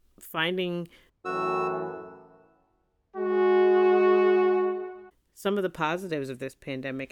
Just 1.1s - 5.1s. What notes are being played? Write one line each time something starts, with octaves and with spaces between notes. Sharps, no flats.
F#2 A2 E3 F#4 E6
G#3 F#4